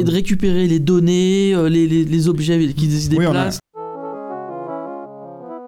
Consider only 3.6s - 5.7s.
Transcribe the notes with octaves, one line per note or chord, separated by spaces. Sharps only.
E3 A4
C#4
A4
G#3 G#4
C#3 F#4
E3 F4
C#4 E4
G#3 F4
C#3
F3
B3
E4